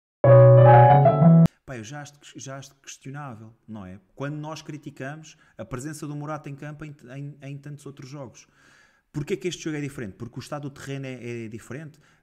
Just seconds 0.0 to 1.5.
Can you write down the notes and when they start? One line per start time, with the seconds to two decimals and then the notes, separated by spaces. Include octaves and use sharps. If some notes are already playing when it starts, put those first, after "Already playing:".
0.24 B2 C#5
0.57 D5
0.66 G#5
0.73 F#5
0.90 C#3 F#5
1.05 D3 E5
1.21 E3 E5